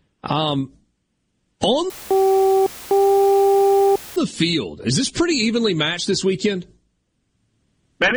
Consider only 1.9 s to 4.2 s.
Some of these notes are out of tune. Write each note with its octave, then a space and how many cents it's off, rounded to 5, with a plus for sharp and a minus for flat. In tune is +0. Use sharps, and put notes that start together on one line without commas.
G4 -30
G4 +15